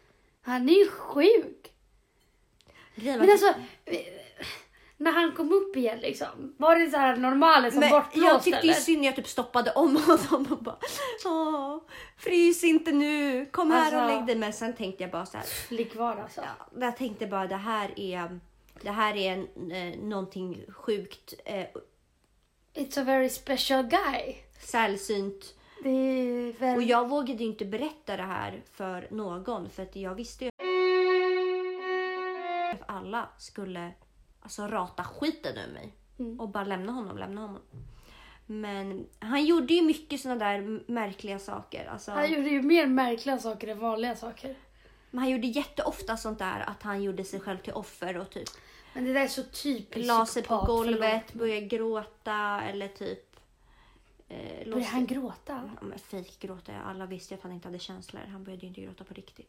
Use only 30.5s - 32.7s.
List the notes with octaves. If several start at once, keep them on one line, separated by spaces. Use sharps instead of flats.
F#4
F#4
F4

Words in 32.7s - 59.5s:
att alla skulle alltså, rata skiten ur mig och bara lämna honom, lämna honom. Men han gjorde ju mycket såna där märkliga saker. Alltså, Han gjorde ju mer märkliga saker än vanliga saker. men han gjorde jätteofta sånt där att han gjorde sig själv till offer och typ Men det där är så typiskt la sig på psykopat, golvet, förlåt. började gråta eller typ... Eh, Började han gråta? Ja, men fejkgråta. Alla visste ju att han inte hade känslor. Han började ju inte gråta på riktigt.